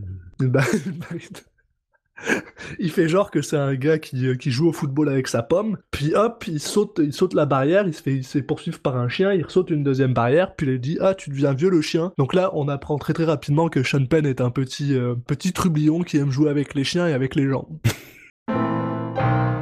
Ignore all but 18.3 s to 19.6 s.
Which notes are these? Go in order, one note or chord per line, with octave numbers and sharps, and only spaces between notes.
A#2 E3 A3 C4
B1 D#3 C5 G5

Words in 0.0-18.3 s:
Une ba- une barrette. Il fait genre que c'est un gars qui, euh, qui joue au football avec sa pomme, puis hop, il saute, il saute la barrière, il se fait, il se poursuivre par un chien, il saute une deuxième barrière, puis il dit ah tu deviens vieux le chien. Donc là on apprend très très rapidement que Sean Penn est un petit euh, petit trublion qui aime jouer avec les chiens et avec les gens.